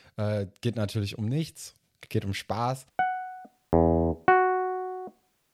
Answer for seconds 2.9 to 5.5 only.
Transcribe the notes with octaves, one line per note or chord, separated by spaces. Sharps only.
F#5
E2
F#4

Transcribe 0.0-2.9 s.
Äh, geht natürlich um nichts, geht um Spaß.